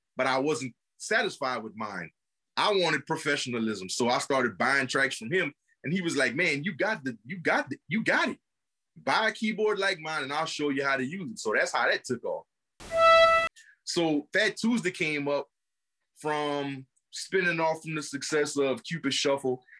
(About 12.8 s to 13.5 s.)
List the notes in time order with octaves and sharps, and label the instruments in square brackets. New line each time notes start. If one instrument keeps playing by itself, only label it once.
[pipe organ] E5